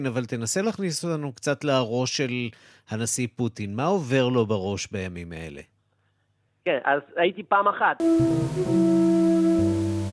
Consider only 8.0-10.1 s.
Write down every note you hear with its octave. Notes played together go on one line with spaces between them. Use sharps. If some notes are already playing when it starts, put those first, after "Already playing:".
Already playing: E4
C3
D#3
C3
F#4
F#3 E4
G2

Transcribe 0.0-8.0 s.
אבל תנסה להכניס אותנו קצת לראש של הנשיא פוטין. מה עובר לו בראש בימים האלה? כן, אז הייתי פעם אחת